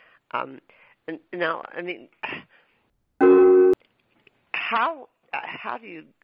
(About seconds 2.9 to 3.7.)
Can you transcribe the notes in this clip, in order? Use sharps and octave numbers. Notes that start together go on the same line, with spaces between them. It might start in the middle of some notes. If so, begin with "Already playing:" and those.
C#4 F#4 A#4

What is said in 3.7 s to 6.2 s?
how how do you